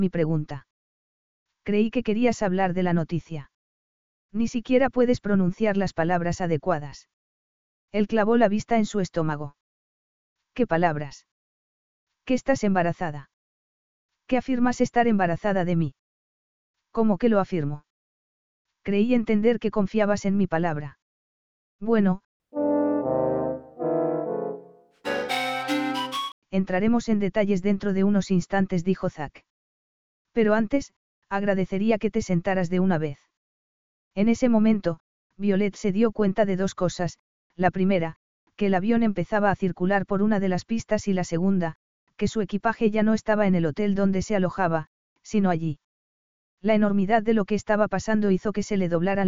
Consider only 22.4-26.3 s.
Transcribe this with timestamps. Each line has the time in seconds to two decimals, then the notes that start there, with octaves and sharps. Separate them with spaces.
22.55 G#2 B3 D4
23.03 D#2 C3
23.79 D#3 E3 B3 E4 F4
24.26 C#3 F3 A3 F4 B4
25.05 D2 G2 B3 C#5
25.29 C3 C4 F#5
25.68 D4
25.94 B5
26.12 C#6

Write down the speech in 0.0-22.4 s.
mi pregunta. Creí que querías hablar de la noticia. Ni siquiera puedes pronunciar las palabras adecuadas. Él clavó la vista en su estómago. ¿Qué palabras? ¿Que estás embarazada? ¿Qué afirmas estar embarazada de mí? ¿Cómo que lo afirmo? Creí entender que confiabas en mi palabra. Bueno,